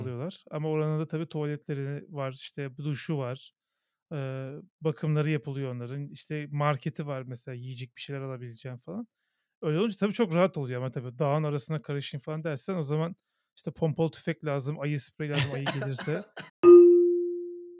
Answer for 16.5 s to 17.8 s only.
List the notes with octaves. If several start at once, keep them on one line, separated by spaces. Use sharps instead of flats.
F4